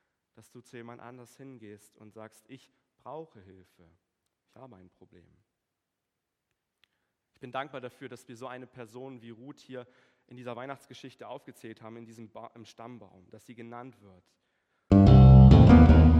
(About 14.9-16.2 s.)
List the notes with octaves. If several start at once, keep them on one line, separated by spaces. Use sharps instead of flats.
G2
C2
D#2 A2 C3
F1 E2 A#3 B3
D#2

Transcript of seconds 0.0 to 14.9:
dass du zu jemand anders hingehst und sagst, ich brauche Hilfe, ich habe ein Problem. Ich bin dankbar dafür, dass wir so eine Person wie Ruth hier in dieser Weihnachtsgeschichte aufgezählt haben, in diesem ba im Stammbaum, dass sie genannt wird.